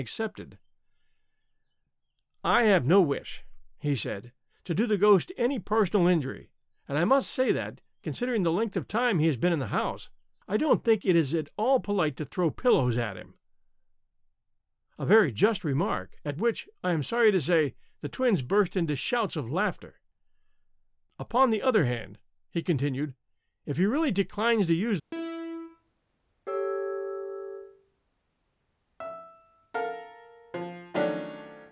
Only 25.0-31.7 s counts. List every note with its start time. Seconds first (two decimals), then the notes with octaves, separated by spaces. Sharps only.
25.12 E4
26.47 G4 A4 C#5 E6
29.00 E5
29.74 A4 A#4 F5
30.54 F3
30.94 D#3 F3 F#3 A3 C#4 D4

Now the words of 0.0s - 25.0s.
accepted. I have no wish, he said, to do the ghost any personal injury, and I must say that, considering the length of time he has been in the house, I don't think it is at all polite to throw pillows at him. A very just remark, at which, I am sorry to say, the twins burst into shouts of laughter. Upon the other hand, he continued, if he really declines to use